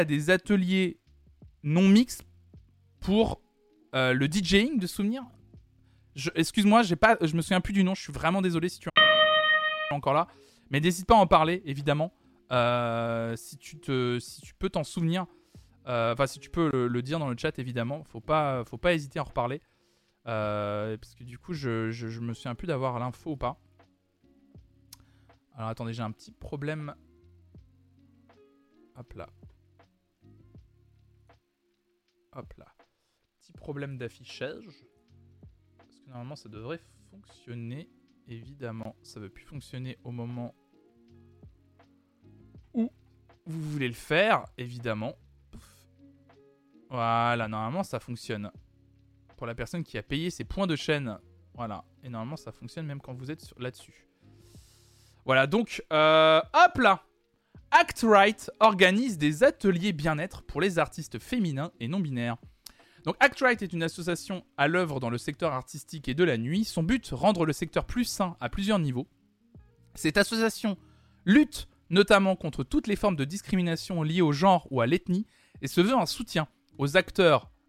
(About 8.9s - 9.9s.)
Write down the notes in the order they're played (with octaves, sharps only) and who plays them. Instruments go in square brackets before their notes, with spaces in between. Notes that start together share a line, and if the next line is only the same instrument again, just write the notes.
[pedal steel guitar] D#5